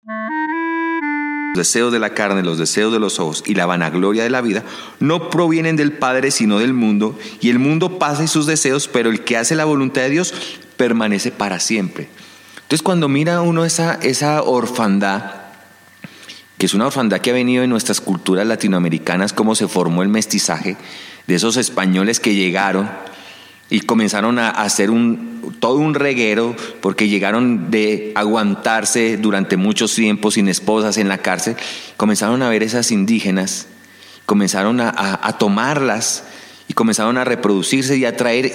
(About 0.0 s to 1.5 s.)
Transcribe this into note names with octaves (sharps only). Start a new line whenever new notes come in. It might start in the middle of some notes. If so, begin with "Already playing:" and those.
A3
D#4
D#4
E4
D4